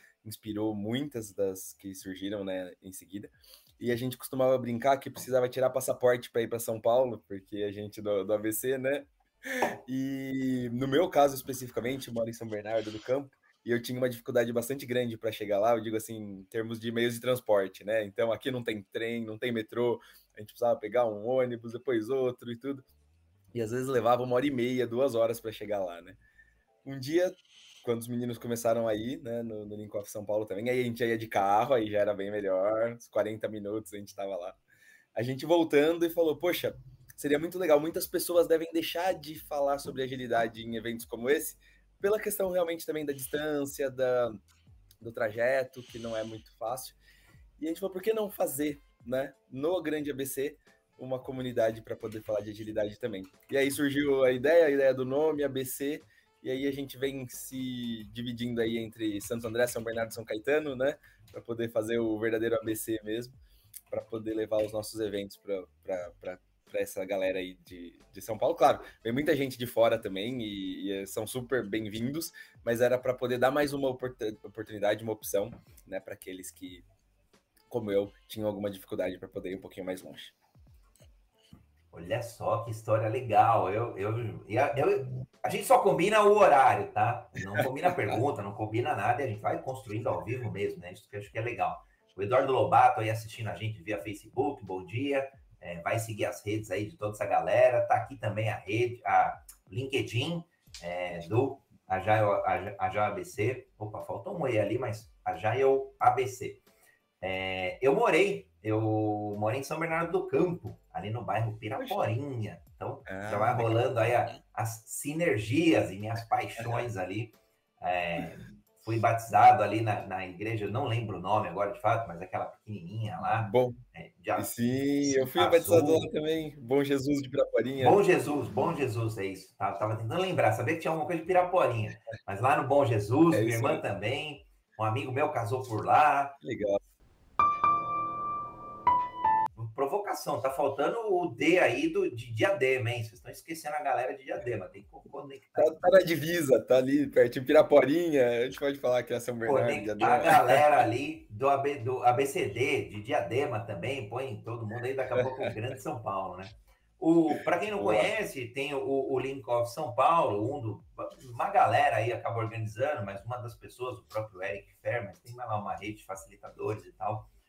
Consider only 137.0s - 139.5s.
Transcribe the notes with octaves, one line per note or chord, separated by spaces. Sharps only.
D6
D6
B5
A5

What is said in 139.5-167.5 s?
provocação, tá faltando o D aí do, de diadema, hein? Vocês estão esquecendo a galera de diadema, tem que conectar. Tá, tá na divisa, tá ali perto de Piraporinha, a gente pode falar que é São Bernardo. Conectar a galera ali do, AB, do ABCD, de diadema também, põe todo mundo aí, daqui a pouco o Grande São Paulo, né? Para quem não conhece, tem o, o Link of São Paulo, um do, uma galera aí acaba organizando, mas uma das pessoas, o próprio Eric Fer, mas tem lá uma rede de facilitadores e tal.